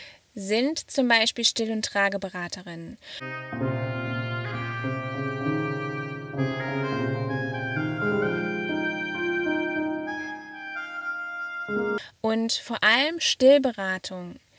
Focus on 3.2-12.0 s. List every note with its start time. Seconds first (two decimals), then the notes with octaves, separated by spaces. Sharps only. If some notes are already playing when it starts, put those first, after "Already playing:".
Already playing: C3 D#4
3.52 A#2
3.61 C3 F4
4.07 A#2
4.45 G#4
4.53 A#2 G4
4.84 C3
5.14 C#3
5.41 C#3
5.45 D#3
6.33 C#3
6.37 C3 G#4
6.61 A#4
6.68 C#3
6.84 C5
6.92 A#2
6.99 C3
7.29 C3 G#5
7.54 G5
7.76 D#3 F5
7.99 G#3 F5
8.11 G3
8.22 F3 G5
8.69 D#4
9.15 F4
9.34 F4
9.46 D#4
9.76 D#4
10.07 G#5
10.53 G5
10.76 F5
10.99 F5
11.68 G#3
11.76 A#3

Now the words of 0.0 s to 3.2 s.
sind zum Beispiel Still- und Trageberaterinnen.